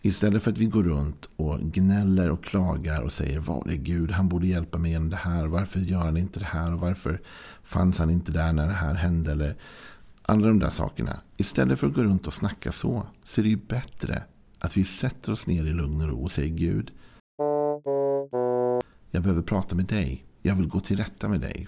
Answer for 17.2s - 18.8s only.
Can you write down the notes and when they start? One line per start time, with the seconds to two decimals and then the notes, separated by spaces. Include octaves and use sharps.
17.39 D3
17.86 C#3
18.33 B2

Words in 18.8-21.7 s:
Jag behöver prata med dig. Jag vill gå till rätta med dig.